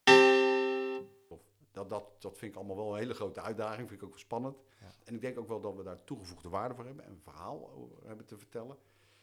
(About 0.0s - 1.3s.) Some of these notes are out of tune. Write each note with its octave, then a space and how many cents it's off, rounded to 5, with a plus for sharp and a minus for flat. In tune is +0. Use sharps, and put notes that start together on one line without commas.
C4 +15 G4 +5 A5 +40